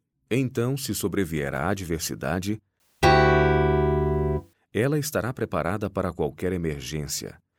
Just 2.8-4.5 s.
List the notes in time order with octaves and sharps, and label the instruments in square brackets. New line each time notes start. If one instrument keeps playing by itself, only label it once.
[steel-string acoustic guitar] D2 E4 F#4 G4